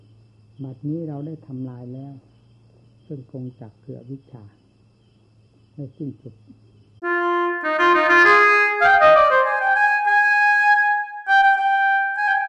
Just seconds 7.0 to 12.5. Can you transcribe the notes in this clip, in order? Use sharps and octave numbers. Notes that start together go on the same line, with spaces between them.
F4
D#4
F4
D#4
F4
G#4
F5
G5
D#5
D5
C5
G#5
G5
G#5
G#5
G5
G5
G5
G#5
G5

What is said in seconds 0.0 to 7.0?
บัดนี้เราได้ทำลายแล้วซึ่งคงจักเกือวิชาในสิ้นสุด